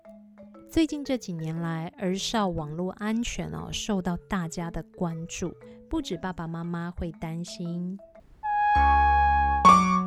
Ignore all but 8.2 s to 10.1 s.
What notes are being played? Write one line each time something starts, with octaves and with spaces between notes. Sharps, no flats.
G#5
C#2 C#6
F#3 C#6 D6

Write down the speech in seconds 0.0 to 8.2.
最近这几年来，儿少网络安全哦受到大家的关注，不止爸爸妈妈会担心。